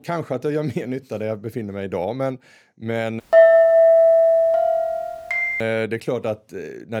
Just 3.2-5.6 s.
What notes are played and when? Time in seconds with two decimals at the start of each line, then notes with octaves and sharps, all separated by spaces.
3.33 E5
4.54 F5
5.31 C7